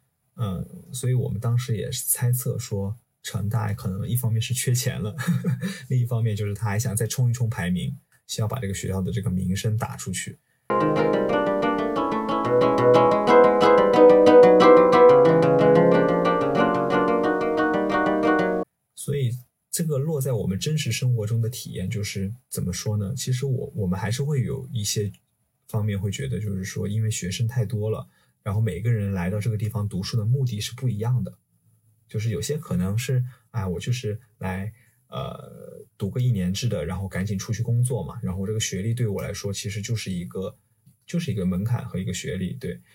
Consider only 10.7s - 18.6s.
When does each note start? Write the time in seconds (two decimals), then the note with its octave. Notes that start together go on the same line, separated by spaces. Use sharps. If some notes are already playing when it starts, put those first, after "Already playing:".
Already playing: C3 G#3 C4 F4 A#4
10.80 D#3
10.96 G#3 C4 F4 A#4
11.13 G3
11.29 A#3 D4
11.46 G3
11.62 A#3 D4
11.78 A3
11.96 C#4 E4
12.11 A3
12.29 C#4 E4
12.45 B2
12.61 G#3 C#4 E4
12.78 B2
12.94 G#3 C#4 E4
13.11 G#3
13.27 B3 E4 G#4 C5
13.44 G#3
13.61 B3 E4 G#4 C5
13.78 G3
13.93 B3 D#4
14.09 G3
14.26 B3 D#4
14.43 F#3
14.60 B3 E4 G4 C5
14.77 F#3
14.92 B3 E4 G4 C5
15.09 C#3
15.25 E3 G#3
15.42 C#3
15.59 E3 G#3
15.75 F3
15.91 A#3 D4 G4
16.08 F3
16.25 A#3 D4 G4
16.41 C#3
16.55 F#3 A#3 D4 F4
16.74 C#3
16.90 F#3 A#3 D4 F4
17.08 A#3
17.23 D#4 F#4
17.41 A#3
17.57 D#4 F#4
17.74 G3
17.89 A#3 D#4 F#4
18.06 G3
18.23 A#3 D#4 F#4
18.39 F#3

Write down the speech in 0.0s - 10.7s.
嗯，所以我们当时也是猜测说，成大可能一方面是缺钱了呵呵，另一方面就是他还想再冲一冲排名，需要把这个学校的这个名声打出去，